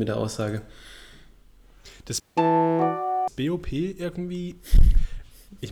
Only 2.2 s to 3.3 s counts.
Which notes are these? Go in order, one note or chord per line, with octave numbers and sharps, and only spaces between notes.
E3 A5
F#4 D5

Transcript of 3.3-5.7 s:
BOP irgendwie, ich